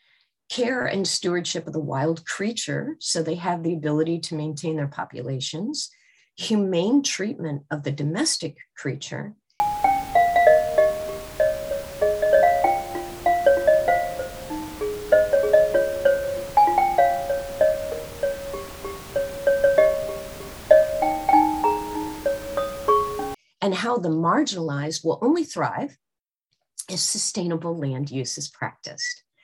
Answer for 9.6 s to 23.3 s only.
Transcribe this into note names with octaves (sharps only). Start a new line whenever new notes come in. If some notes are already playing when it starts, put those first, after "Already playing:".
Already playing: G#5
C#4 G5
A#4 F5
F5
A#4 D#5
G4 D#5
G4
C#5 D#5
C#5
G#4 D#5
D#5
C#5 D#5
F5
F4 G5
F4
F4 F5
C#5
F4
D#5
C5 F5
C5
D#4
G#4
C5 D#5
C#5
G#4
D#5
F4 C#5
C5 C#5
F4
G#5
F4
G5
C#5 F5
C#5
C#5 D#5
A#4
C#5
G4
G4
C#5
C#5
C#5
G4 D#5
G4
G4
C#5 D#5
D#4 G5
G5
D#4 G#5
G#4 A#5
D#4
C#5
C#5 D#6
G#4 C#6
C#4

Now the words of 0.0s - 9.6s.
care and stewardship of the wild creature, so they have the ability to maintain their populations, humane treatment of the domestic creature